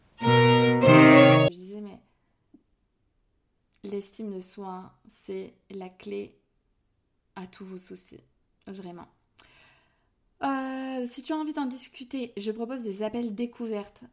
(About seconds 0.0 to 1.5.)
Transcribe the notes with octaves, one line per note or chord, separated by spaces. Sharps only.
B2 A#4
C3 D#3 C5
C#5